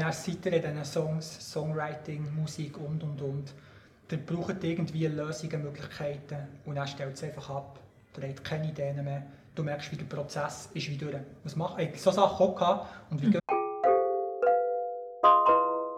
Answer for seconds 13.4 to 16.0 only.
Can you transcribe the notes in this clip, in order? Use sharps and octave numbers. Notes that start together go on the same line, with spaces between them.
F4 G#4 G5 A5
G4 A4 C5 F5
B4 F5
F4 G#4 D#5 F5 C6 D#6
E4 B4 D#5 A#5 C6